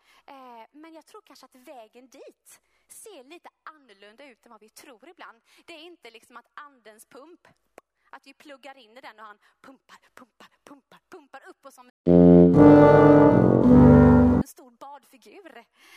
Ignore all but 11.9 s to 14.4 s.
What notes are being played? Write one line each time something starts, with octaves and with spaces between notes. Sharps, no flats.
F2
G#1 D3 D4
F#1 B1
D2 G2 B3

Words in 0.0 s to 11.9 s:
eh, men jag tror kanske att vägen dit ser lite annorlunda ut än vad vi tror ibland. Det är inte liksom att andens pump att vi pluggar in i den och han pumpar, pumpar, pumpar, pumpar upp oss som